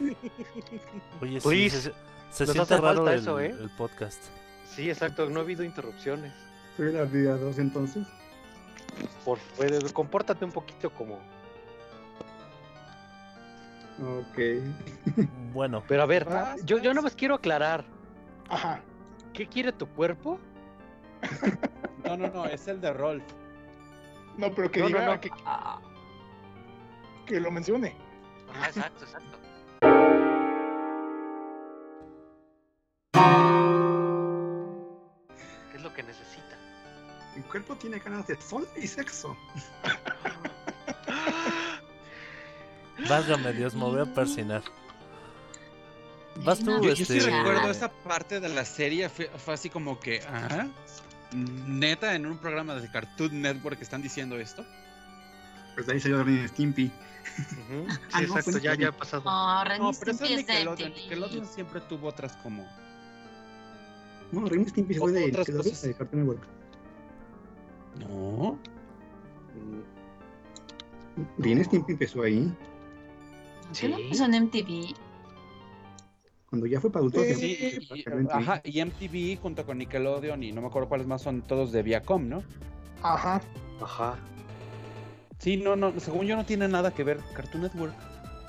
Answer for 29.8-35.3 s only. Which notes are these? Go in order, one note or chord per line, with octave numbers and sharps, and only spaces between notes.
C#4 D#4 G4 A4 A#4
E3 F3 G3 F#4 A#5